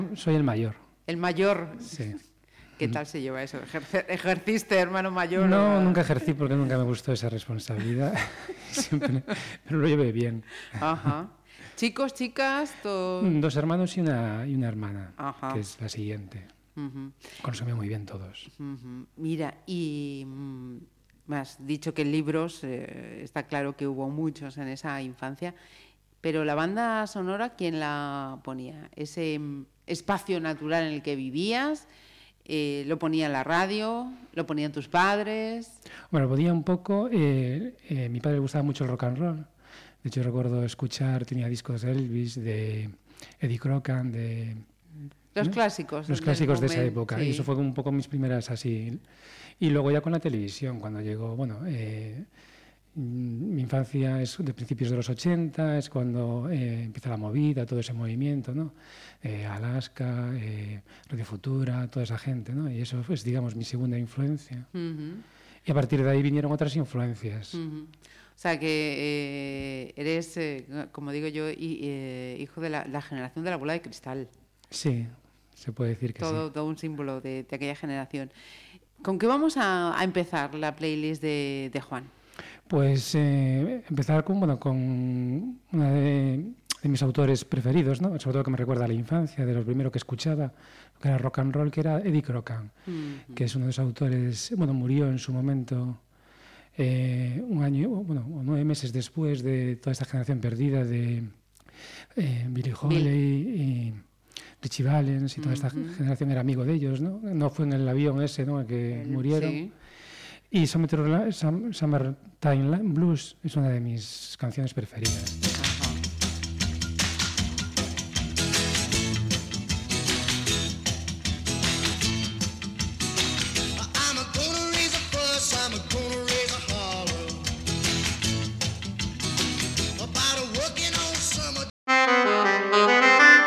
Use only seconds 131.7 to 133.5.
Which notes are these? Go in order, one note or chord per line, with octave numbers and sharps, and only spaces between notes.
C4
B3
G#3
G3
G#3
B3
C4
D4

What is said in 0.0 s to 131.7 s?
el, soy el mayor. El mayor. Sí. ¿Qué tal se lleva eso? ¿Ejerciste, hermano mayor? No, o- nunca ejercí porque nunca me gustó esa responsabilidad. Siempre, pero lo llevé bien. Ajá. Chicos, chicas, to- Dos hermanos y una, y una hermana, Ajá. que es la siguiente. Consumí muy bien todos. Mira, y mm, me has dicho que libros, eh, está claro que hubo muchos en esa infancia, pero la banda sonora, ¿quién la ponía? ¿Ese mm, espacio natural en el que vivías? Eh, ¿Lo ponía en la radio? ¿Lo ponían tus padres? Bueno, podía un poco. eh, eh, mi padre le gustaba mucho el rock and roll. De hecho, recuerdo escuchar, tenía discos de Elvis, de Eddie Crocan, de. Los clásicos. Los clásicos de esa época. sí. Y eso fue un poco mis primeras así. Y luego ya con la televisión, cuando llegó, bueno, eh, mi infancia es de principios de los 80, es cuando eh, empieza la movida, todo ese movimiento, ¿no? Eh, Alaska, eh, Radio Futura, toda esa gente, ¿no? Y eso es, digamos, mi segunda influencia. Y a partir de ahí vinieron otras influencias. O sea que eres, como digo yo, hi- hijo de la, la generación de la bola de cristal. Sí, se puede decir que Todo, sí. todo un símbolo de, de aquella generación. ¿Con qué vamos a, a empezar la playlist de, de Juan? Pues eh, empezar con, bueno, con una de, de, mis autores preferidos, ¿no? sobre todo que me recuerda a la infancia, de lo primero que escuchaba, que era rock and roll, que era Eddie Crocan, mm que es uno de los autores, bueno, murió en su momento eh, un año, bueno, nueve meses después de toda esta generación perdida de eh, Billy Holiday Bill. y Richie Valens y toda esta uh -huh. generación era amigo de ellos, ¿no? No fue en el avión ese, ¿no? En que el, murieron. Sí. Y Summertime Blues es una de mis canciones preferidas.